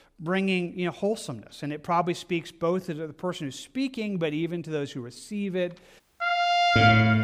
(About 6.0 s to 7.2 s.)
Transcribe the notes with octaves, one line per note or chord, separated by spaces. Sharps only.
F5
A2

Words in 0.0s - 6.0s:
bringing you know, wholesomeness, and it probably speaks both to the person who's speaking, but even to those who receive it.